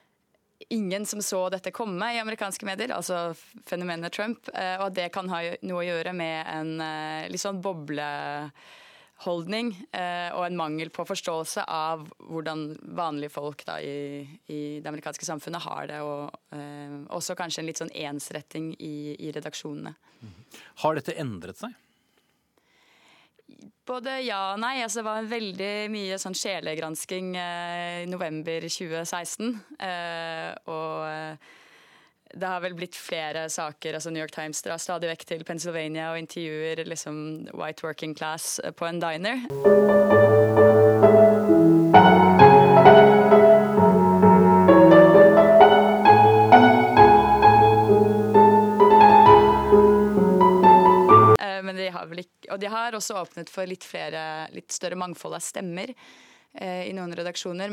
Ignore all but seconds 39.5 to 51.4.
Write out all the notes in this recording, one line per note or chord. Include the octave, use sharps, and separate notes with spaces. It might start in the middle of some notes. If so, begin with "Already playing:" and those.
Already playing: C#3
G#3 D5
D5
A2 D5
A2 D5
G#3 E5
E3
F#2 F#5
C#3 G#5
E5
G#3 F#5
G#3 E5
F#2
F#2
E3 C#5
D5
G#3 D5
E5
G#3 F#5
A2 G#5
B2 F#5
C#2 G#5
A2 G#5
G#3
G#3 A5
G#3 B5
A5
G#5
A5
C#2 B5
G#3
F#3
B5
F#3 A5
B5
A2 D6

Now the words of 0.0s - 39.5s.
ingen som så dette komme i amerikanske medier, altså fenomenet Trump, og at det kan ha noe å gjøre med en litt sånn boble holdning eh, og en mangel på forståelse av hvordan vanlige folk da, i, i, det amerikanske samfunnet har det, og eh, også kanskje en litt sånn ensretting i, i redaksjonene. Har dette endret seg? Både ja og nei. Altså, det var veldig mye sånn sjelegransking eh, i november 2016. Eh, og det har vel blitt flere saker. altså New York Times drar stadig vekk til Pennsylvania og intervjuer liksom white working class eh, på en diner.